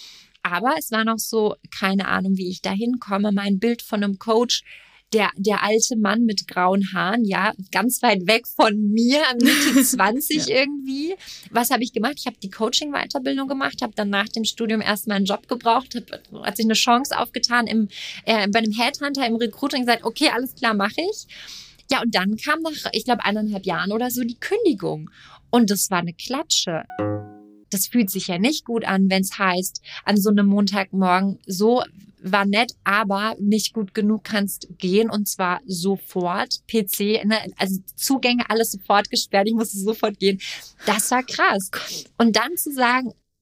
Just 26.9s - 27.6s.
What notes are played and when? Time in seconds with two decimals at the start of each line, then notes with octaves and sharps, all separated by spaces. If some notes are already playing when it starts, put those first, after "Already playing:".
Already playing: F#5
26.99 G#2